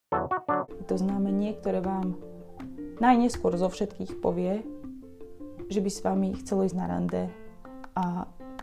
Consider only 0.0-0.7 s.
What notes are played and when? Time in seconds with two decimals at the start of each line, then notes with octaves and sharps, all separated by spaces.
0.12 E2 D3 F#3 A4
0.31 F#4
0.49 D3 F#3 D4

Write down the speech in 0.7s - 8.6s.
to znamenie, ktoré vám najneskôr zo všetkých povie, že by s vami chcelo ísť na rande a